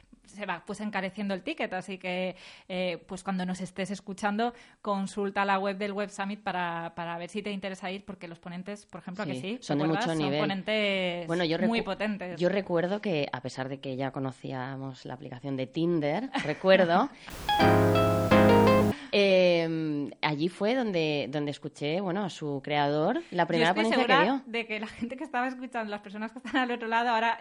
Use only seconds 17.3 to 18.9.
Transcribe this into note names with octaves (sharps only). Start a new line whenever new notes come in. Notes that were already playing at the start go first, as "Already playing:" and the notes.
G#5
G#2 F3 G#3 C4 E4 G5
E5
G#2 F3 G#3 C4 E4 C5
A#4
C5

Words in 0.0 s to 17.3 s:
se va pues encareciendo el ticket. Así que, eh, pues cuando nos estés escuchando, consulta la web del Web Summit para, para ver si te interesa ir, porque los ponentes, por ejemplo, sí, que sí, son de mucho son nivel. ponentes bueno, yo muy potentes. Yo recuerdo que, a pesar de que ya conocíamos la aplicación de Tinder, recuerdo